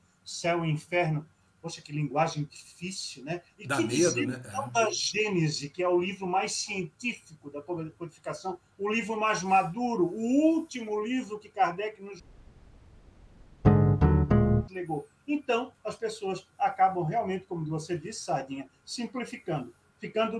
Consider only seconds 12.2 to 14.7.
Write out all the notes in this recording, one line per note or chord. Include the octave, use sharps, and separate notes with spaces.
A#1 G#2 D3 G#3
D#2 D3 D#3 F#3
D1 A#2 G#3